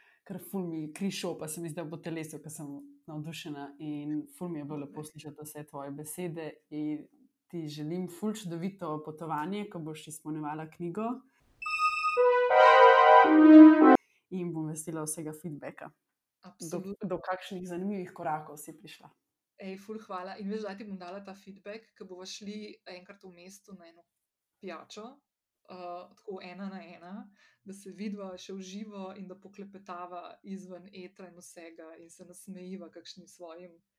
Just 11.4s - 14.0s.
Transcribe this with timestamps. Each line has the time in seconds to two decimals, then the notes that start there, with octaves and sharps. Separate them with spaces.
11.62 D#6 E7
12.17 B4
12.49 A#4 C5 D#5 F#5 G5 B5
13.24 D#4 G4
13.38 D#4 E4
13.81 C4 F#4 A4 E5 G5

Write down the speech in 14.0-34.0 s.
in bom vesela vsega feedbacka. Do, do kakšnih zanimivih korakov si prišla. Ej, ful, hvala. In veš, da ti bom dala ta feedback, ko bomo šli enkrat v mestu na eno pijačo, uh, tako ena na ena, da se vidiva še v živo in da poklepetava izven etra in vsega in se nasmejiva kakšnim svojim